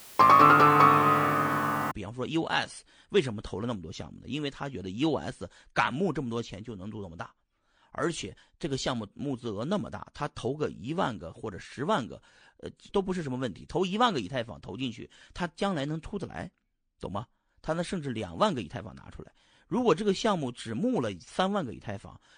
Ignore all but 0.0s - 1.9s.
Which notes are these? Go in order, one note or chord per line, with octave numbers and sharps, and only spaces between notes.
G#1 C6 D6
C#6 D#6
D3 D6 E6
D#6 F6
D3 D6 E6
G#1 C#6 D#6